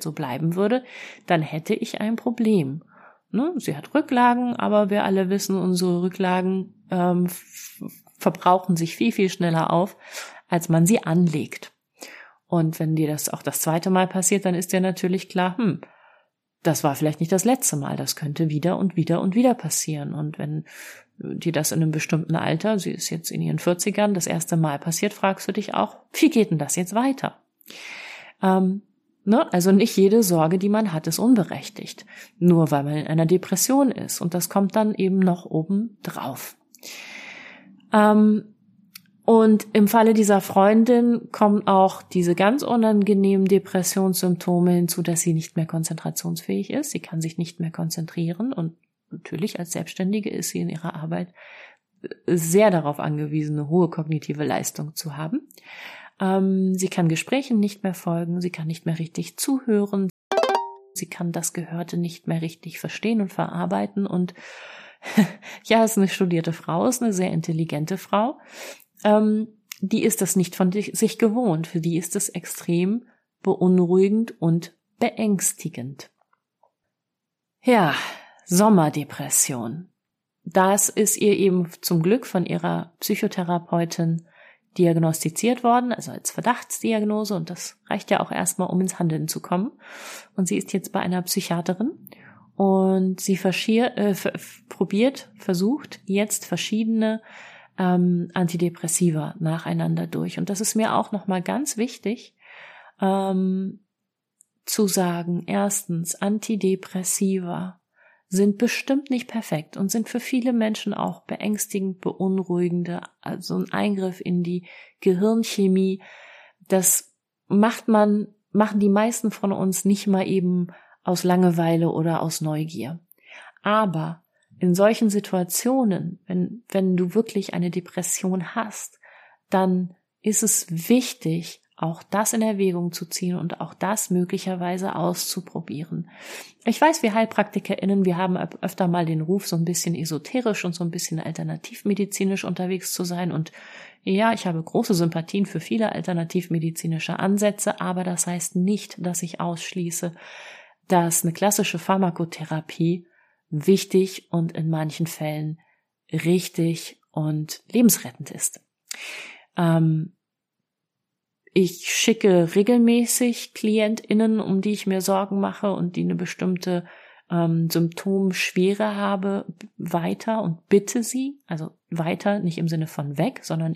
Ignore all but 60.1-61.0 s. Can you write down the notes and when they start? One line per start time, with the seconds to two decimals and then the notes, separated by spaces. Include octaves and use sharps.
60.32 G4
60.37 E5
60.43 C5
60.49 G4
60.55 A#5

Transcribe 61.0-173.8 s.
sie kann das Gehörte nicht mehr richtig verstehen und verarbeiten und ja, ist eine studierte Frau, ist eine sehr intelligente Frau. Ähm, die ist das nicht von sich gewohnt. Für die ist es extrem beunruhigend und beängstigend. Ja, Sommerdepression. Das ist ihr eben zum Glück von ihrer Psychotherapeutin diagnostiziert worden, also als Verdachtsdiagnose, und das reicht ja auch erstmal, um ins Handeln zu kommen. Und sie ist jetzt bei einer Psychiaterin und sie verschier, äh, probiert, versucht jetzt verschiedene ähm, Antidepressiva nacheinander durch. Und das ist mir auch nochmal ganz wichtig ähm, zu sagen. Erstens, Antidepressiva sind bestimmt nicht perfekt und sind für viele Menschen auch beängstigend, beunruhigende, also ein Eingriff in die Gehirnchemie. Das macht man, machen die meisten von uns nicht mal eben aus Langeweile oder aus Neugier. Aber in solchen Situationen, wenn, wenn du wirklich eine Depression hast, dann ist es wichtig, auch das in Erwägung zu ziehen und auch das möglicherweise auszuprobieren. Ich weiß, wir HeilpraktikerInnen, wir haben öfter mal den Ruf, so ein bisschen esoterisch und so ein bisschen alternativmedizinisch unterwegs zu sein. Und ja, ich habe große Sympathien für viele alternativmedizinische Ansätze, aber das heißt nicht, dass ich ausschließe, dass eine klassische Pharmakotherapie wichtig und in manchen Fällen richtig und lebensrettend ist. Ähm, ich schicke regelmäßig KlientInnen, um die ich mir Sorgen mache und die eine bestimmte ähm, Symptomschwere habe, weiter und bitte sie, also weiter, nicht im Sinne von weg, sondern